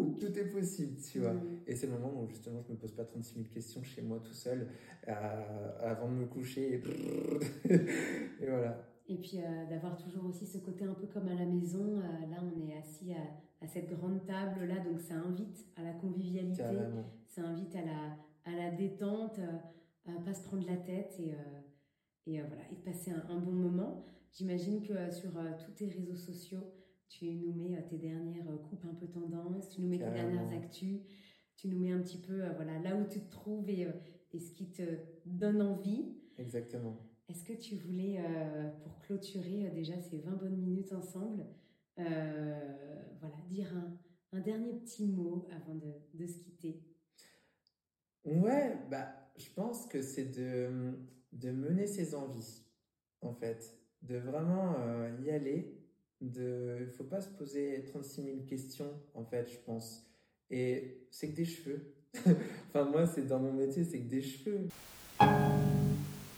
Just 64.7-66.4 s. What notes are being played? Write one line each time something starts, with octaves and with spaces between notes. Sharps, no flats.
B1 G2 D3 G#3 G#5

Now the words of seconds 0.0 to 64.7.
tout est possible, tu vois. Et c'est le moment où justement je me pose pas 36 000 questions chez moi tout seul euh, avant de me coucher. Et, voilà. Et puis euh, d'avoir toujours aussi ce côté un peu comme à la maison. Euh, là, on est assis à, à cette grande table là, donc ça invite à la convivialité, ça invite à la, à la détente, à pas se prendre la tête et, et voilà, et passer un, un bon moment. J'imagine que sur tous tes réseaux sociaux, tu nous mets euh, tes dernières euh, coupes un peu tendance, tu nous mets tes dernières actus, tu nous mets un petit peu euh, voilà, là où tu te trouves et, et ce qui te donne envie. Exactement. Est-ce que tu voulais, pour clôturer déjà ces 20 bonnes minutes ensemble, voilà, dire un, un, dernier petit mot avant de, de, se quitter? Ouais, bah, je pense que c'est de, de mener ses envies, en fait, de vraiment y aller de, il faut pas se poser 36 000 questions, en fait, je pense. Et c'est que des cheveux. enfin, moi, c'est dans mon métier, c'est que des cheveux.